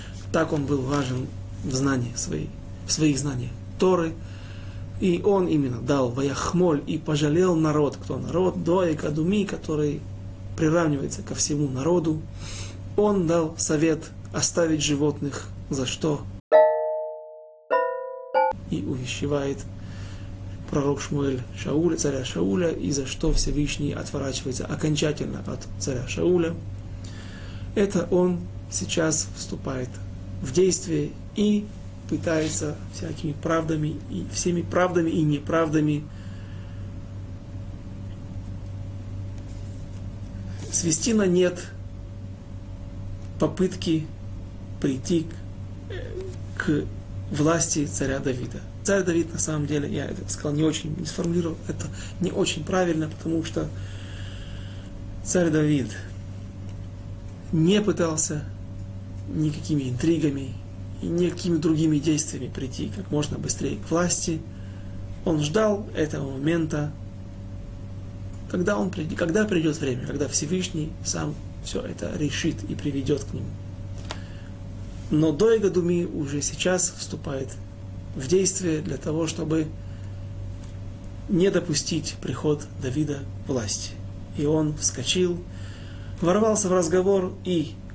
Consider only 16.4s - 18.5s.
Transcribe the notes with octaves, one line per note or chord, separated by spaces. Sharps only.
A#4 D#5 F5 A5
B4 C5 E5 B5
C5 G#5 A5